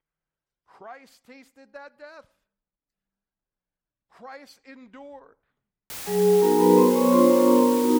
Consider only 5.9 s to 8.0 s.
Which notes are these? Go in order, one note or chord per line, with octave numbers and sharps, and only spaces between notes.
F#3 G#4 G#5
B3 D#4 F#4 A#4 A#5
B4 B5
B3 C5 C6
C#5 C#6
D4 F4 C5 C6
A#4 A#5
B3
D#4 F#4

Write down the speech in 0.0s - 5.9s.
Christ tasted that death. Christ endured.